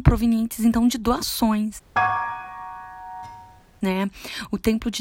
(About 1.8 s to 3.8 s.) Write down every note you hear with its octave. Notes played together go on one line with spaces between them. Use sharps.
F#5 A#5 C#6 D6 G#6 D#7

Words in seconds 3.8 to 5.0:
né? O templo de